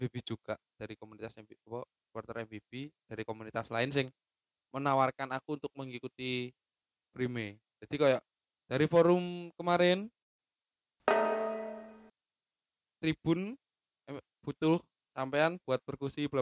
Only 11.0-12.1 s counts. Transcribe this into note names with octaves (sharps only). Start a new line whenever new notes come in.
A3 D#4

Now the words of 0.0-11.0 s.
MVP juga dari komunitas apa, supporter MVP dari komunitas lain sing menawarkan aku untuk mengikuti frame jadi kayak dari forum kemarin